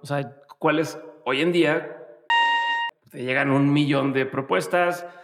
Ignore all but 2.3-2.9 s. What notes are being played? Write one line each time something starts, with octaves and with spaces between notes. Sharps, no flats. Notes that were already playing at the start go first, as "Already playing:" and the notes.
Already playing: A#5